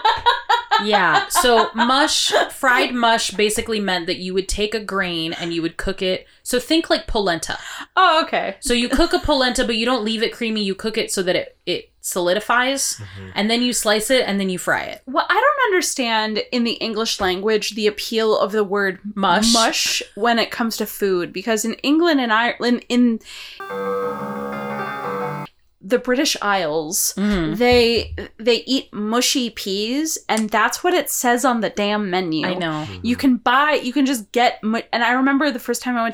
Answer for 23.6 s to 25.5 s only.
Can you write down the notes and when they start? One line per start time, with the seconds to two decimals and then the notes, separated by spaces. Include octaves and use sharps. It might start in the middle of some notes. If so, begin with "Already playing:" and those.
Already playing: G4
23.70 G2
23.86 G2
24.03 C#2
24.19 C#2
24.36 C#2
24.52 C#2 F4
24.70 C#3
24.79 G4
24.86 C#3
25.04 G2 E4
25.20 D3